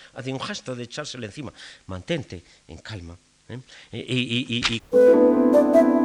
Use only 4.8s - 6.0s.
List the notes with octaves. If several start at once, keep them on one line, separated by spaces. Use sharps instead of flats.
A3 C4 B4
E4
B3 D4
C4 E4
B3 D4 D5
C4 E4 E5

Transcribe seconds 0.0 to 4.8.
hace un gesto de echársele encima. Mantente en calma. ¿Eh? Y,